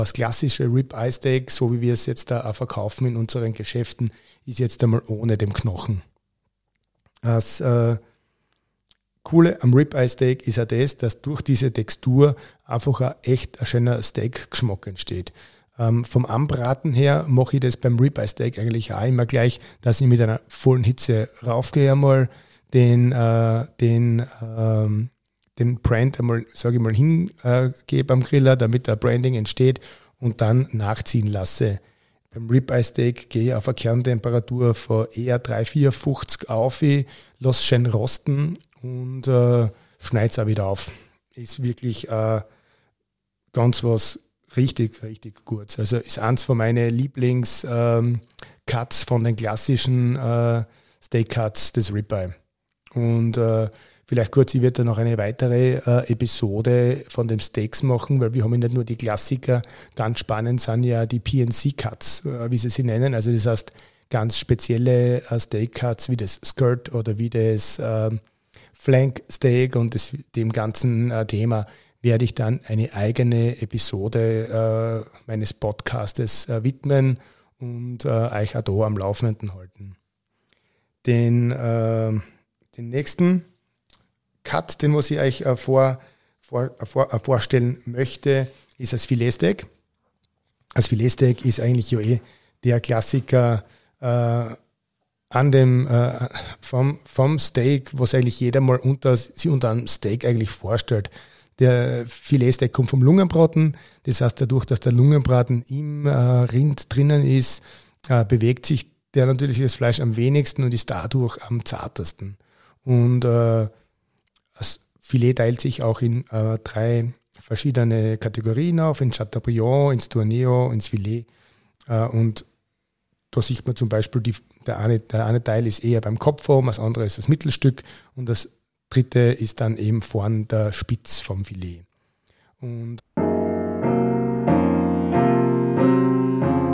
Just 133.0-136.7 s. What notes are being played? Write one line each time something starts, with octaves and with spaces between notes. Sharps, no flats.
F#2 F3 A#3 D#4 G#4
C2 C3 F#3 A#3
F2 D#3 A#3 C#4 F4
C3 F3 A#3 F4
C3 F#3 C4
F2 C#3 F3 C4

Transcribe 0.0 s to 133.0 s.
das klassische Ribeye Steak, so wie wir es jetzt da auch verkaufen in unseren Geschäften, ist jetzt einmal ohne dem Knochen. Das äh, Coole am Ribeye Steak ist ja das, dass durch diese Textur einfach ein echt ein schöner Steak-Geschmack entsteht. Ähm, vom Anbraten her mache ich das beim Ribeye Steak eigentlich auch immer gleich, dass ich mit einer vollen Hitze raufgehe einmal, den, äh, den, ähm, den Brand einmal, sage ich mal, hingebe am Griller, damit der Branding entsteht und dann nachziehen lasse. Beim Ribeye Steak gehe ich auf eine Kerntemperatur von eher 3, 4, 50 auf, lasse schön rosten und äh, schneide es auch wieder auf. Ist wirklich äh, ganz was richtig, richtig gut. Also ist eins von meinen Lieblings-Cuts ähm, von den klassischen äh, Steak Cuts des Ribeye. Und äh, Vielleicht kurz, ich werde da noch eine weitere äh, Episode von den Steaks machen, weil wir haben ja nicht nur die Klassiker, ganz spannend sind ja die PNC-Cuts, äh, wie sie sie nennen. Also das heißt ganz spezielle äh, Steak-Cuts wie das Skirt oder wie das äh, Flank Steak und das, dem ganzen äh, Thema werde ich dann eine eigene Episode äh, meines Podcastes äh, widmen und euch auch da am Laufenden halten. Den, den nächsten Cut, den was ich euch äh, vor, vor, äh, vor, äh, vorstellen möchte, ist das Filetsteak. Das Filetsteak ist eigentlich ja eh der Klassiker äh, an dem äh, vom, vom Steak, was eigentlich jeder mal unter, sich unter einem Steak eigentlich vorstellt. Der Filetsteak kommt vom Lungenbraten. Das heißt, dadurch, dass der Lungenbraten im äh, Rind drinnen ist, äh, bewegt sich der natürlich das Fleisch am wenigsten und ist dadurch am zartesten. Und äh, Filet teilt sich auch in äh, drei verschiedene Kategorien auf, in Chateaubriand, ins Tourneo, ins Filet. Äh, und da sieht man zum Beispiel, die, der, eine, der eine Teil ist eher beim Kopfform, das andere ist das Mittelstück und das dritte ist dann eben vorn der Spitz vom Filet. Und